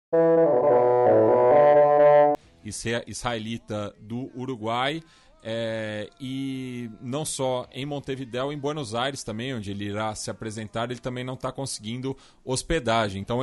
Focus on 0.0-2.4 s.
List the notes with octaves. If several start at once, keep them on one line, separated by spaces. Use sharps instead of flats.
E3
E3
D3
B2
D3
B2
A2
B2
D3
D3
D3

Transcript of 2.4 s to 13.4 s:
Israelita do Uruguai. É, e não só em Montevideo, em Buenos Aires também, onde ele irá se apresentar, ele também não está conseguindo hospedagem. Então